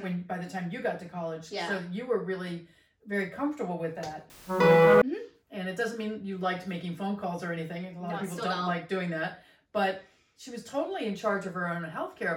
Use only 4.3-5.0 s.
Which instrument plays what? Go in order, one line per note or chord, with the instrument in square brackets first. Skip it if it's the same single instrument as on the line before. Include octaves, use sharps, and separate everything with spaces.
[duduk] F#3
[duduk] E3 [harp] B4
[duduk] G#3